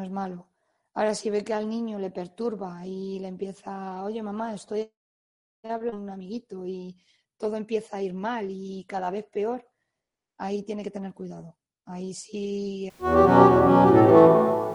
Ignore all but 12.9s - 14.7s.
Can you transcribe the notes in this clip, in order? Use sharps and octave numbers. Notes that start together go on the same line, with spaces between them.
E2 F#4
G4
B2 F#3 C#4 F#4
G4
E2 F#4
B2 F#3 C#4
A2 G4
A4
E3 A3 G4
F#4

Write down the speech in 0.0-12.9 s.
es malo. Ahora, si ve que al niño le perturba y le empieza, oye mamá, estoy hablando con un amiguito y todo empieza a ir mal y cada vez peor, ahí tiene que tener cuidado. Ahí sí